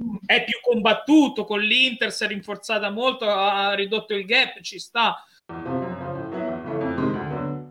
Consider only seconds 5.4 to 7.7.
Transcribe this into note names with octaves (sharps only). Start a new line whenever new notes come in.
E2
C3 F3
F#2
C#3 F3
A2
F#3 B3 E4
E2
C#3 E3 A3
F2
C3 D#3 G#3
D2
D3 F#3 B3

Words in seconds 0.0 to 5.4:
È più combattuto con l'Inter, si è rinforzata molto, ha ridotto il gap, ci sta,